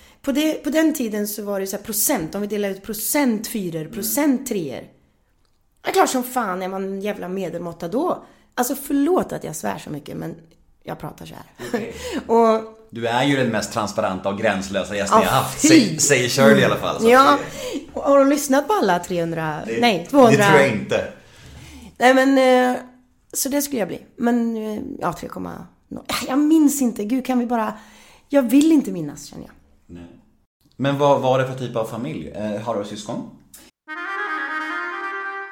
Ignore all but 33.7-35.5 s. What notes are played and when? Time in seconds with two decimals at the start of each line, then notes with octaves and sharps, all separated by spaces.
33.88 D#4
33.96 F4
34.06 G4
34.17 G#4
34.27 D#4
34.38 C#4
34.48 D#4
34.60 D#4
34.70 F4
34.80 F4
34.92 G4
35.02 G4
35.13 G4
35.23 G4